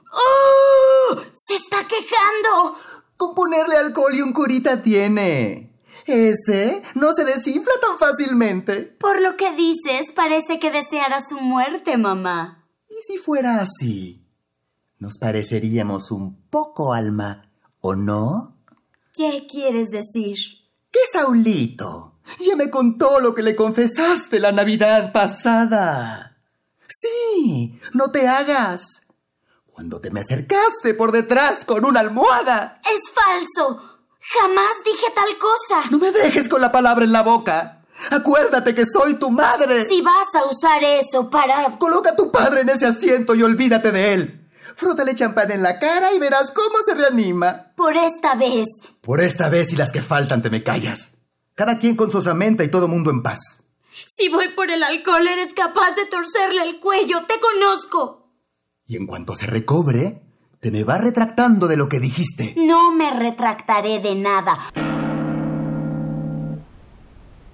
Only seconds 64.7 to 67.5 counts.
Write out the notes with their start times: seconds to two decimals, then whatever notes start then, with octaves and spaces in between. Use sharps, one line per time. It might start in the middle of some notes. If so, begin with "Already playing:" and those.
64.76 D#3 A3 A#3 C4 C#4 D#4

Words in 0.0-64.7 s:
¡Oh! Se está quejando. Con ponerle alcohol y un curita tiene. Ese no se desinfla tan fácilmente. Por lo que dices, parece que deseara su muerte, mamá. ¿Y si fuera así? Nos pareceríamos un poco, Alma, ¿o no? ¿Qué quieres decir? Que Saulito ya me contó lo que le confesaste la Navidad pasada. Sí, no te hagas. Cuando te me acercaste por detrás con una almohada. Es falso. Jamás dije tal cosa. No me dejes con la palabra en la boca. Acuérdate que soy tu madre. Si vas a usar eso para... Coloca a tu padre en ese asiento y olvídate de él. Frótale champán en la cara y verás cómo se reanima. Por esta vez. Por esta vez y las que faltan te me callas. Cada quien con su osamenta y todo mundo en paz. Si voy por el alcohol, eres capaz de torcerle el cuello. Te conozco. Y en cuanto se recobre, te me va retractando de lo que dijiste. No me retractaré de nada.